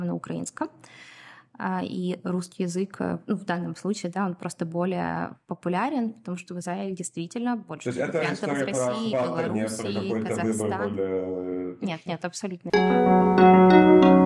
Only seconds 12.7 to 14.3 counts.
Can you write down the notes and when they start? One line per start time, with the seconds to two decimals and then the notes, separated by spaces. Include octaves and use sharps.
12.73 F#3 G#4
12.90 B3
13.06 F#3
13.21 F#3
13.38 F#3 F#4
13.53 F#3
13.70 D#4 F#4
13.87 D#4
14.02 F#3 C#4